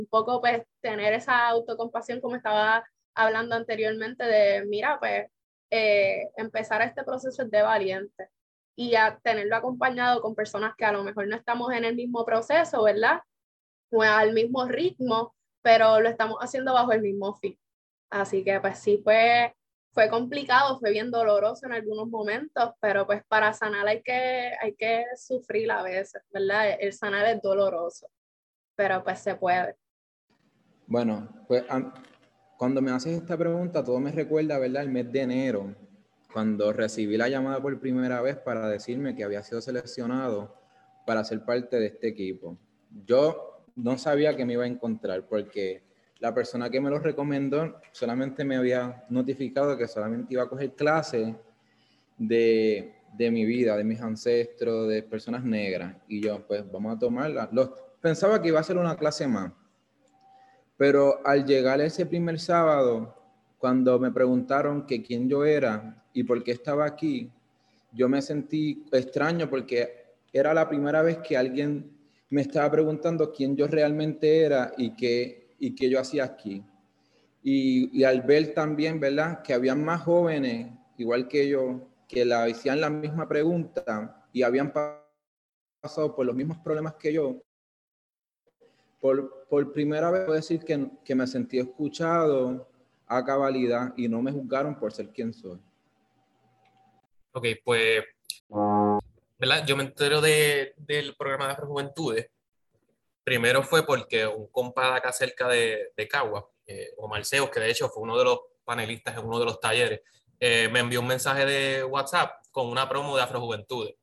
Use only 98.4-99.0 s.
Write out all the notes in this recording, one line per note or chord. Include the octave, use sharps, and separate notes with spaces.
G#2